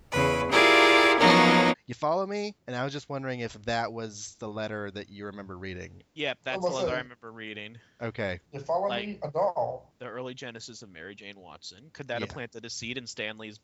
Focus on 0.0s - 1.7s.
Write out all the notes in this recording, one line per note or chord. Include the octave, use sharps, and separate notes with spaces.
E2 C#3 B4
E4 F4 G4 G#4 A#4 D5
F3 F#3 A#3 B3 C#4 D#4